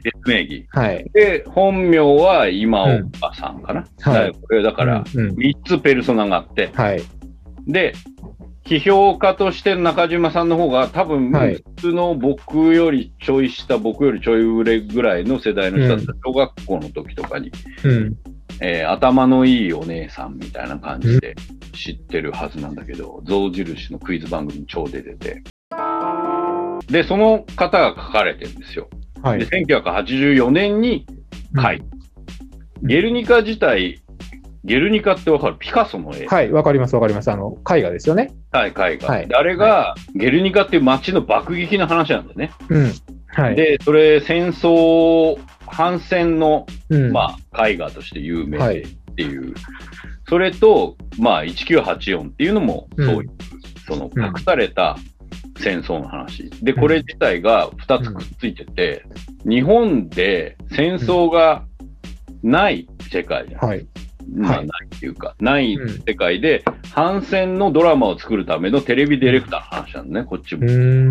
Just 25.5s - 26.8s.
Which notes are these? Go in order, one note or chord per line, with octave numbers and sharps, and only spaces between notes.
E4
D3 D#4
F3 E4
D3 F4
G2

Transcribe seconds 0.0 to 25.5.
別名義。はい。で、本名は今岡さんかな。はいだからこれだから、うんうん3つペルソナがあって、はい。で、批評家としての中島さんの方が多分、はい普通の僕よりちょい下、僕よりちょい上ぐらいの世代の人だったら、小学校の時とかに、うん。えー頭のいいお姉さんみたいな感じで知ってるはずなんだけど、象印のクイズ番組に超出てて。